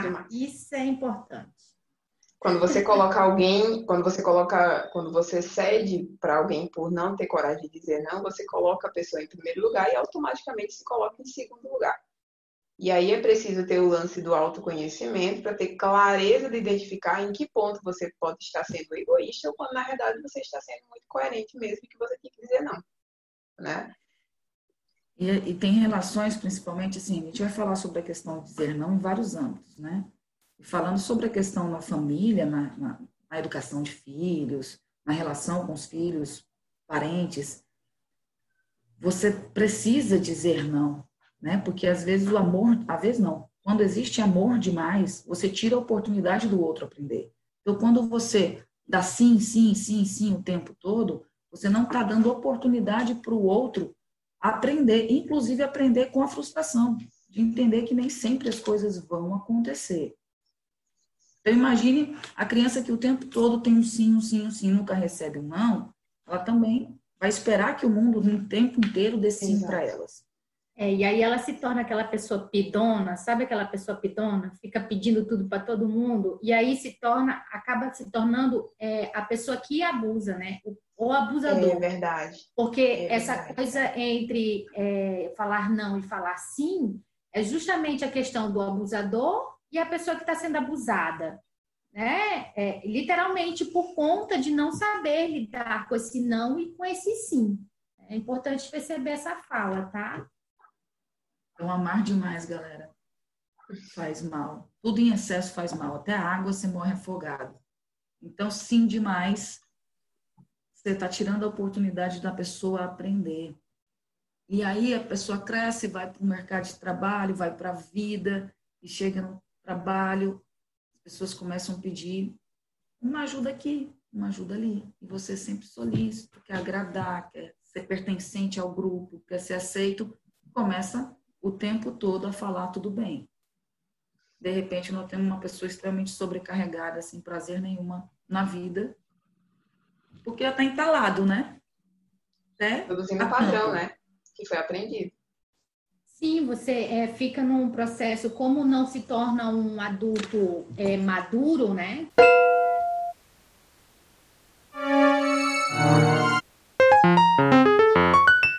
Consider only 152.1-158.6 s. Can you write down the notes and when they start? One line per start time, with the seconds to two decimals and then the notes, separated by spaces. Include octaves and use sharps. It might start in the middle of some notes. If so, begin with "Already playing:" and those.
152.18 B4 F5 E7
154.72 C#4 D5
155.14 E6 C#7
155.67 A#2 D3 D#3 F#5 C#7
156.05 C6 F6
156.80 C5
156.92 G#5
157.04 F3
157.17 A#5
157.38 C#3
157.52 C4
157.65 G#4
157.79 A4
157.95 F2
158.14 C#6
158.27 F#6
158.43 E7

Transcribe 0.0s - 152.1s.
demais. Isso é importante. Quando você coloca alguém, quando você coloca, quando você cede para alguém por não ter coragem de dizer não, você coloca a pessoa em primeiro lugar e automaticamente se coloca em segundo lugar. E aí é preciso ter o lance do autoconhecimento para ter clareza de identificar em que ponto você pode estar sendo egoísta ou quando na verdade você está sendo muito coerente mesmo que você tem que dizer não, né? E, e tem relações, principalmente assim, a gente vai falar sobre a questão de dizer não em vários âmbitos, né? Falando sobre a questão na família, na, na, na, educação de filhos, na relação com os filhos, parentes, você precisa dizer não, né? Porque às vezes o amor, às vezes não. Quando existe amor demais, você tira a oportunidade do outro aprender. Então, quando você dá sim, sim, sim, sim o tempo todo, você não está dando oportunidade para o outro aprender, inclusive aprender com a frustração, de entender que nem sempre as coisas vão acontecer. Então, imagine a criança que o tempo todo tem um sim, um sim, um sim, nunca recebe um não, ela também vai esperar que o mundo, no tempo inteiro, dê sim para elas. É, e aí ela se torna aquela pessoa pidona, sabe aquela pessoa pidona? Fica pedindo tudo para todo mundo, e aí se torna, acaba se tornando é, a pessoa que abusa, né? O, o abusador. É verdade. Porque é essa verdade. coisa entre é, falar não e falar sim é justamente a questão do abusador e a pessoa que está sendo abusada, né? É, literalmente por conta de não saber lidar com esse não e com esse sim. É importante perceber essa fala, tá? Então, amar demais, galera, faz mal. Tudo em excesso faz mal. Até a água você morre afogado. Então, sim demais, você está tirando a oportunidade da pessoa aprender. E aí a pessoa cresce, vai para o mercado de trabalho, vai para a vida, e chega trabalho, as pessoas começam a pedir uma ajuda aqui, uma ajuda ali. E você sempre solícito, quer agradar, quer ser pertencente ao grupo, quer ser aceito, começa o tempo todo a falar tudo bem. De repente, nós temos uma pessoa extremamente sobrecarregada, sem prazer nenhuma na vida, porque ela está entalado, né? né? Produzindo um padrão, né? Que foi aprendido. Sim, você é, fica num processo, como não se torna um adulto é, maduro, né?